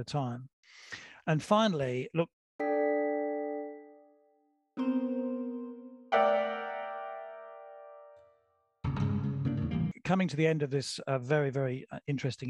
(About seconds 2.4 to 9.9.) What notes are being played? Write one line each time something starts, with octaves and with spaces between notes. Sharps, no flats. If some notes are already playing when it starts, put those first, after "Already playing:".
D4 A4 D5 G5 B6
B3 C4 A#4 C5
A#4 D5 E5 F#5 G5
D#1 A#1 C#3
G2 C#3 G#3
C#3
C#3 A#3 C4 D4
E2 A2
C2 E3 G3 A#3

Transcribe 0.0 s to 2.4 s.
time. And finally, look,